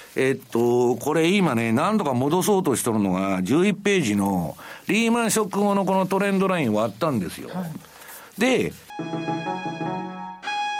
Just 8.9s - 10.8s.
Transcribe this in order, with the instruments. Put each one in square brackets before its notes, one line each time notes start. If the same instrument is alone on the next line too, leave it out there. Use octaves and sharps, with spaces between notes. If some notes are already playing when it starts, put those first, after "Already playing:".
Already playing: [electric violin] G#5
[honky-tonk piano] E3
E3
E3
F#3
E3
E3
F#3
[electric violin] G#5